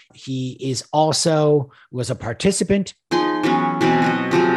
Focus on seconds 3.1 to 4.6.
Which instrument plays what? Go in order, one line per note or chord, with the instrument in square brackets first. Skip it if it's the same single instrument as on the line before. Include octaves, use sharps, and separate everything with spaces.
[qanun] F3 D#4 G#4 C6
E3 F#3 B3 C#4
B2 E3 F#3 C4
F#3 F#4 D#5
C3 F3 F#3 G#4